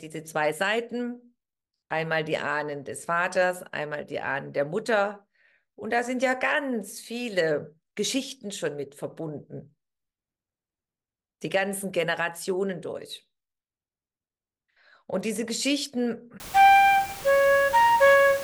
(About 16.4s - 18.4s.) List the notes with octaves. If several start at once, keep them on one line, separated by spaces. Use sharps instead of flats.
G5
C#5
A#5
C#5